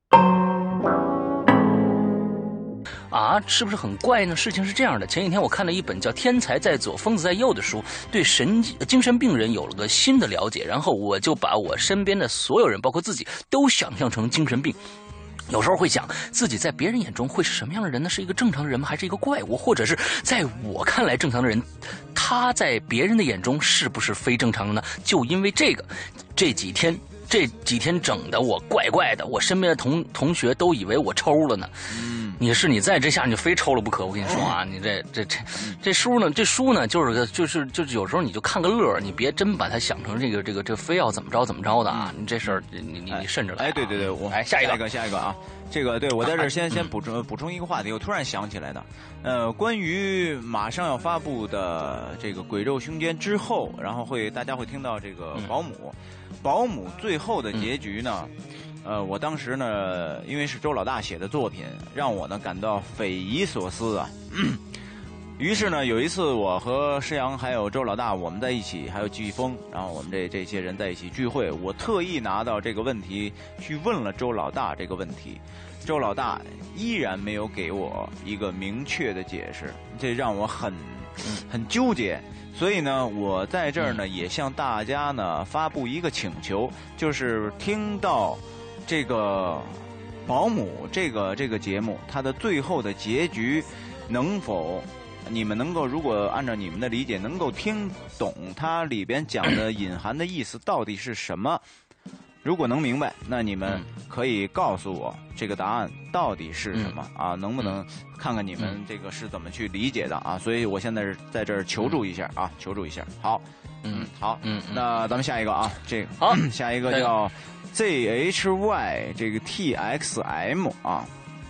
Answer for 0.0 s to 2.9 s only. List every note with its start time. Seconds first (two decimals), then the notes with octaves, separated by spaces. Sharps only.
0.13 F#3 C5 A#5
0.83 E2 E3 G3 C#4
1.48 A1 A2 E3 G#3 C4 B5